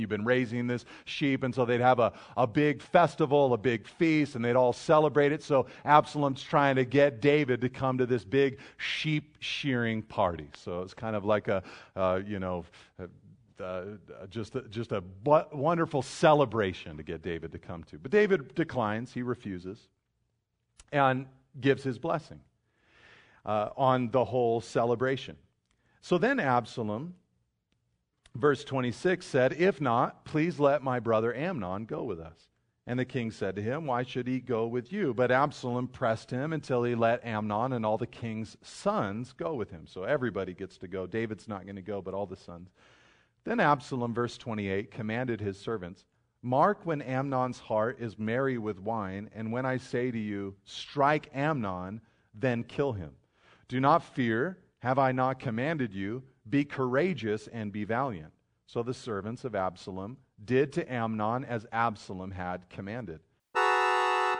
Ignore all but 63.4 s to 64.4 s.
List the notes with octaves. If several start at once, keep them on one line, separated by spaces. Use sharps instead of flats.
F#4 G#4 B4 A5 A#5 E6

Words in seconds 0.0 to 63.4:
You've been raising this sheep. And so they'd have a, a big festival, a big feast, and they'd all celebrate it. So Absalom's trying to get David to come to this big sheep shearing party. So it's kind of like a, uh, you know, uh, just, a, just a wonderful celebration to get David to come to. But David declines, he refuses, and gives his blessing uh, on the whole celebration. So then Absalom, verse 26 said, If not, please let my brother Amnon go with us. And the king said to him, Why should he go with you? But Absalom pressed him until he let Amnon and all the king's sons go with him. So everybody gets to go. David's not going to go, but all the sons. Then Absalom, verse 28, commanded his servants Mark when Amnon's heart is merry with wine, and when I say to you, Strike Amnon, then kill him. Do not fear. Have I not commanded you? Be courageous and be valiant. So the servants of Absalom did to Amnon as Absalom had commanded.